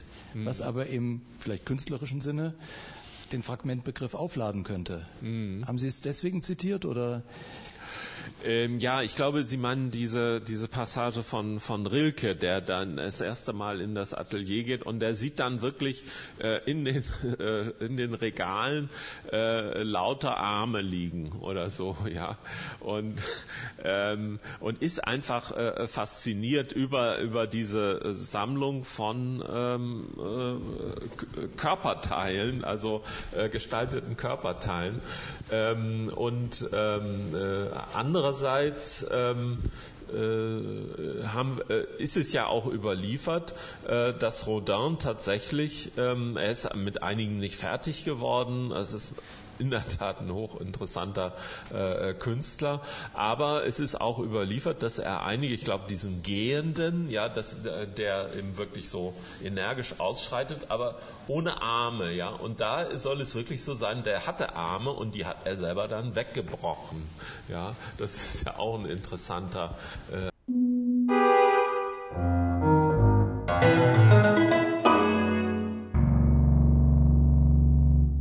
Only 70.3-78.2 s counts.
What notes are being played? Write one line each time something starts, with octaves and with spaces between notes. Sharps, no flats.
B3
G4 G#4 B4
F2
D#3
G#1
F2
E3
B2
A2
G#3
G#3
E4
E4
F#2 A3 D#4 F#4 G#4 B4 D5
C#2 A#2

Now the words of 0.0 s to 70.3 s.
mhm. was aber im vielleicht künstlerischen Sinne den Fragmentbegriff aufladen könnte. Mhm. Haben Sie es deswegen zitiert oder? Ähm, ja, ich glaube, Sie meinen diese, diese Passage von, von Rilke, der dann das erste Mal in das Atelier geht und der sieht dann wirklich äh, in, den, äh, in den Regalen äh, lauter Arme liegen oder so, ja. Und, ähm, und ist einfach äh, fasziniert über, über diese Sammlung von ähm, äh, Körperteilen, also äh, gestalteten Körperteilen. Ähm, und ähm, Andererseits ähm, äh, haben, äh, ist es ja auch überliefert, äh, dass Rodin tatsächlich, ähm, er ist mit einigen nicht fertig geworden, es ist in der Tat ein hochinteressanter äh, Künstler. Aber es ist auch überliefert, dass er einige, ich glaube, diesen Gehenden, ja, dass, der eben wirklich so energisch ausschreitet, aber ohne Arme, ja. Und da soll es wirklich so sein, der hatte Arme und die hat er selber dann weggebrochen. Ja, das ist ja auch ein interessanter äh,